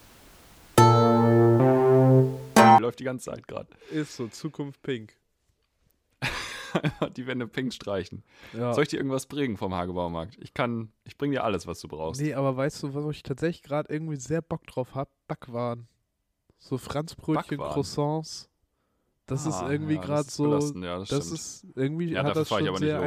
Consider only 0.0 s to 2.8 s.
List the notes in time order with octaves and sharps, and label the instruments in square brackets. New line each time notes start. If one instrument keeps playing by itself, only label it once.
[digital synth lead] A#2 [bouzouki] A4
[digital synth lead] C3
[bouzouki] A#2 G5 [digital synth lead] A3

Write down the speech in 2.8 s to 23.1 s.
Läuft die ganze Zeit gerade. Ist so, Zukunft pink. die Wände pink streichen. Ja. Soll ich dir irgendwas bringen vom Hagebaumarkt? Ich kann, ich bring dir alles, was du brauchst. Nee, aber weißt du, wo ich tatsächlich gerade irgendwie sehr Bock drauf habe? Backwaren. So Franzbrötchen, Backwaren? Croissants. Das ist Ah, irgendwie ja, gerade ist so. belastend, ja, das das ist irgendwie Ja, hat das schon aber nicht sehr los.